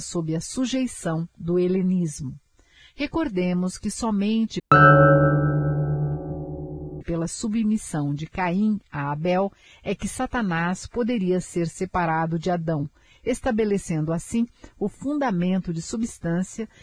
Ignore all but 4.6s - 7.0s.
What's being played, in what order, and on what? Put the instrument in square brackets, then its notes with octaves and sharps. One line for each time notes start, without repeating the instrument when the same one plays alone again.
[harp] D#1 D2 C#5 [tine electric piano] D3 [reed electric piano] E6 F#6 G6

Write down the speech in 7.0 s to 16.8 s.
pela submissão de Caim a Abel é que Satanás poderia ser separado de Adão, estabelecendo assim o fundamento de substância